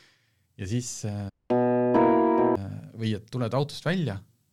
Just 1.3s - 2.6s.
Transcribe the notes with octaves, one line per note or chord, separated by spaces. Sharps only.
B2
A#3 E4 A#4
B2